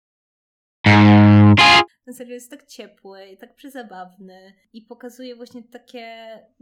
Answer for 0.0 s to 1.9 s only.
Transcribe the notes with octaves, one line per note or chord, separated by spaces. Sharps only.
G#2
F4 G#4